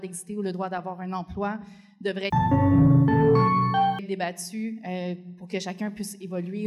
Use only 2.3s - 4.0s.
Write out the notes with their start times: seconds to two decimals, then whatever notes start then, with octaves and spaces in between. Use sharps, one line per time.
2.32 G1 B2 F3 A5
2.51 G1 C#4
2.73 C3 D#3 F3
3.08 B2 D#3 A#3 A4
3.35 F#3 C#6
3.74 G5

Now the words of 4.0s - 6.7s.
être débattus euh, pour que chacun puisse évoluer